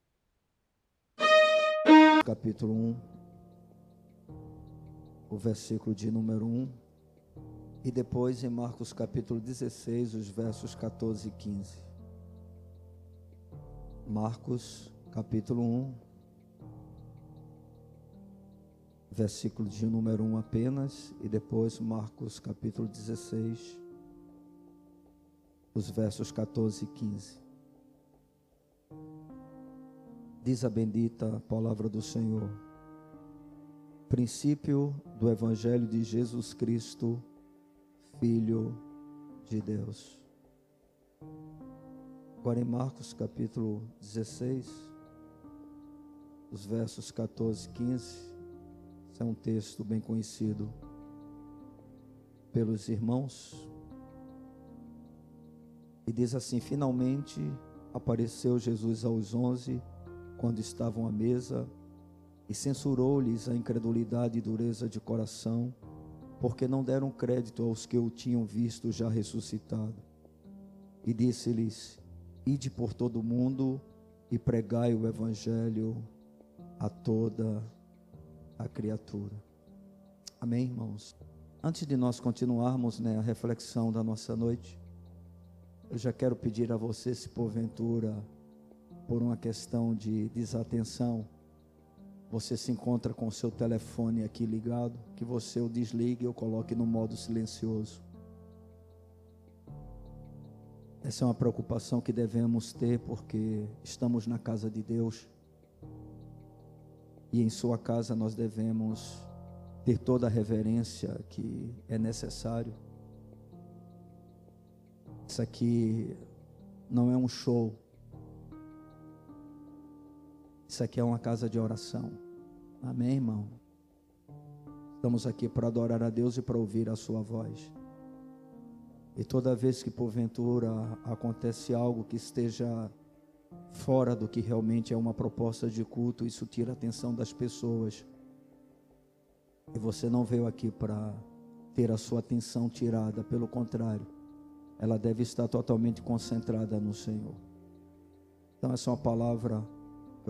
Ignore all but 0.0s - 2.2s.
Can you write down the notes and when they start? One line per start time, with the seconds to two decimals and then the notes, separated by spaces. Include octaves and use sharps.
1.21 D#5
1.87 D#4